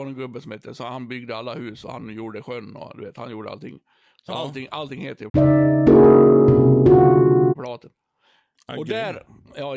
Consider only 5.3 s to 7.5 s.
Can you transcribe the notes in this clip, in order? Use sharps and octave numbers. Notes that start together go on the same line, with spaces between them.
C#3 D#4 D5 E5
A#3 C#4 E4 F#4 G#4 A#4
C#4
C3
D3 F4 F#4